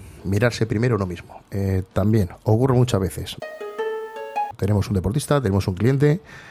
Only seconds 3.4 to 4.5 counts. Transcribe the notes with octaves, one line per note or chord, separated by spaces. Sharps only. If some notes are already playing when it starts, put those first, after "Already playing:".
D#5
G#4
A4
C#5
G#5